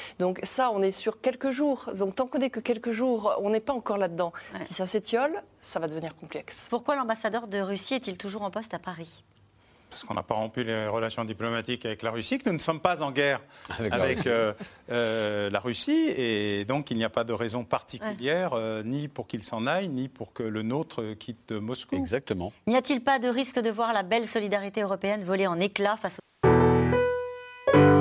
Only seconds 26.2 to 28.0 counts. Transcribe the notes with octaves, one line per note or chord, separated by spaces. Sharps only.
E2 B2 A4
A4
B4
C#5
G2 D3 B4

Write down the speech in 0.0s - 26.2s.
Donc ça, on est sur quelques jours. Donc tant qu'on que quelques jours, on n'est pas encore là-dedans. Si ça s'étiole, ça va devenir complexe. Pourquoi l'ambassadeur de Russie est-il toujours en poste à Paris? Parce qu'on n'a pas rompu les relations diplomatiques avec la Russie, que nous ne sommes pas en guerre avec, euh, euh, la, Russie. et donc il n'y a pas de raison particulière, euh, ni pour qu'il s'en aille, ni pour que le nôtre quitte Moscou. Exactement. N'y a-t-il pas de risque de voir la belle solidarité européenne voler en éclats face